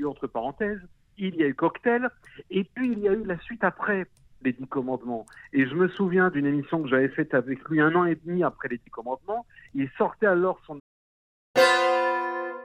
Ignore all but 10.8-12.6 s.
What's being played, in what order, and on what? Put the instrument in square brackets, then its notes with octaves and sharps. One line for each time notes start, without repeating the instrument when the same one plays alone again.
[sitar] B3 F4 C5